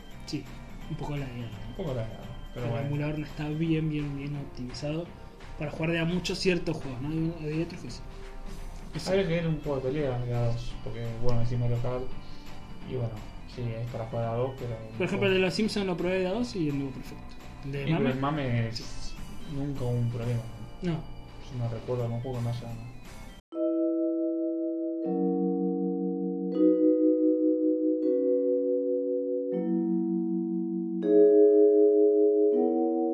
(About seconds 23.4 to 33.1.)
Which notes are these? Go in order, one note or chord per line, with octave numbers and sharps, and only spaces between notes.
E4 B4 D#5
F#3 C#4 E4 A#4
D#4 F#4 B4
C#4 F#4 B4
F#3 A#3 E4
D#4 G#4 C#5 E5
B3 E4 A#4 C#5 F#5